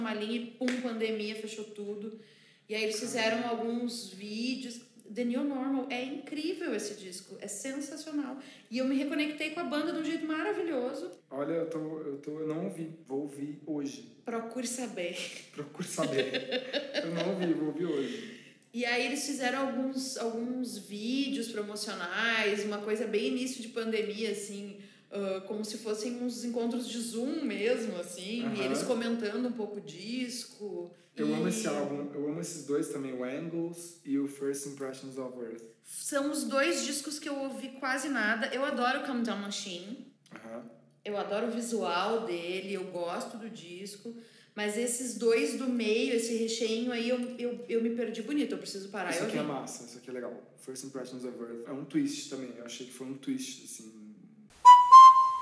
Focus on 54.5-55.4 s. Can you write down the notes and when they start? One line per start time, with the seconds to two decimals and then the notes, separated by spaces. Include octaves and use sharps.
54.65 B5
54.92 C6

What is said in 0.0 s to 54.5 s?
malinha e pum, pandemia, fechou tudo. E aí eles fizeram alguns vídeos. The New Normal é incrível esse disco, é sensacional. E eu me reconectei com a banda de um jeito maravilhoso. Olha, eu, tô, eu, tô, eu não ouvi, vou ouvir hoje. Procure saber. Procure saber. eu não ouvi, vou ouvir hoje. E aí eles fizeram alguns, alguns vídeos promocionais, uma coisa bem início de pandemia, assim, como se fossem uns encontros de Zoom mesmo, assim, e eles comentando um pouco o disco. Eu E amo esse álbum, eu amo esses dois também, o Angles e o First Impressions of Earth. São os dois discos que eu ouvi quase nada. Eu adoro Come Down Machine. Eu adoro o visual dele, eu gosto do disco. Mas esses dois do meio, esse recheinho aí, eu, eu, eu me perdi bonito. Eu preciso parar Isso aqui é massa, isso aqui é legal. First Impressions of Earth. É um twist também, eu achei que foi um twist, assim,